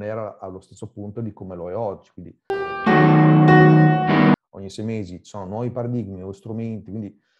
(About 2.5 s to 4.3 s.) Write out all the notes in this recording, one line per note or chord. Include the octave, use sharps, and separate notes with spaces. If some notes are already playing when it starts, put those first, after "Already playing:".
Already playing: G4
D#3 F#3 A3 F#4
F#4
G2 D#3 G3 B3 E4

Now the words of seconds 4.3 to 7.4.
ogni sei mesi ci sono nuovi paradigmi, nuovi strumenti, quindi